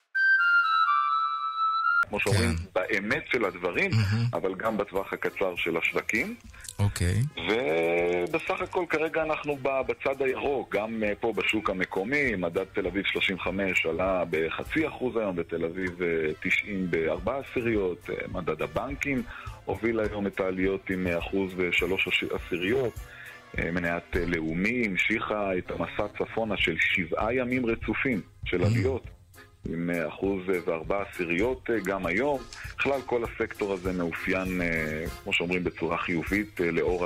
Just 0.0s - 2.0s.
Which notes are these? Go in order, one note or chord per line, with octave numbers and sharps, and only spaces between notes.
G6
F6
E6
D6
E6
F6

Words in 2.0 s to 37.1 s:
כמו שאומרים, כן. באמת של הדברים, mm-hmm. אבל גם בטווח הקצר של השווקים. אוקיי. Okay. ובסך הכל כרגע אנחנו בצד הירוק, גם אה, פה בשוק המקומי, מדד תל אביב 35 עלה בחצי אחוז היום, בתל אביב 90 אה, בארבע עשיריות, מדד הבנקים הוביל היום את העליות עם אחוז ושלוש עשיריות. אה, מניית אה, לאומי המשיכה את המסע צפונה של שבעה ימים רצופים של עליות. עם אה, אחוז וארבע עשיריות גם היום. בכלל כל הסקטור הזה מאופיין, כמו שאומרים, בצורה חיובית לאור